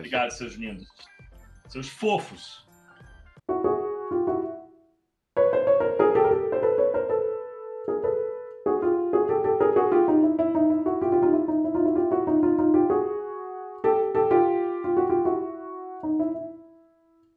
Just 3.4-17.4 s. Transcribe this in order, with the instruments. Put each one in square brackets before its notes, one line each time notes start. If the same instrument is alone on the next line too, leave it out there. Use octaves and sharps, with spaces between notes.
[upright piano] E4 F#4
F#4 G#4
F4 G4
E4 F#4
B4 C#5
C5
C#5
A#4 C5
G#4 A#4
G4 A4
A#4
G4 A4
C5
A4 B4
B4 C#5
A#4 C5
A4 B4
G#4 A#4
A4 B4
F#4 G#4
F4 G4
F#4 G#4
G4 A4
G4 A4
G#4 A#4
F#4 G#4
F4 G4
D#4
E4
E4
D#4
E4
E4 F#4
F4 G4
F4 G4
D#4 F4
E4
D#4
E4
D#4 F4
E4 F#4
F4 G4
E4 F#4
D#4 F4
D#4 F4
D#4 F4
F4 G4
F#4 G#4
G4 A4
G4 A4
F4 G4
F4
F#4
F4 G4
E4 F#4
D#4
E4
E4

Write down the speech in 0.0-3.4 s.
Obrigado, seus lindos. Seus fofos.